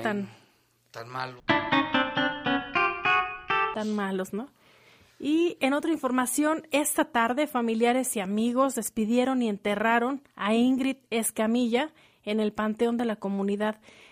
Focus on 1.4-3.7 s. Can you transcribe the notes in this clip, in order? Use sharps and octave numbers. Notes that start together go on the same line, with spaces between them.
D4 E4
C#4 D#4
C4 D4
C4 D4
B3 C#4
F4 G4
F#4 G#4
G4 A4